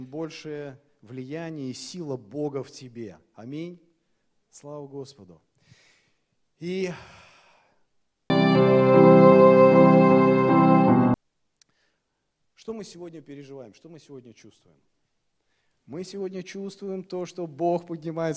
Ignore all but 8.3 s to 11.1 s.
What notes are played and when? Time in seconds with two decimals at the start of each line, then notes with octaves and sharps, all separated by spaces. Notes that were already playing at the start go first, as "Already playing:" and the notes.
Already playing: C3 E3 G3 C4 D5
8.54 C3 C5
8.94 E3 G3 C4
9.32 C3
9.71 E3 G3 C4
10.10 C3
10.48 E3 G3 C4
10.88 B2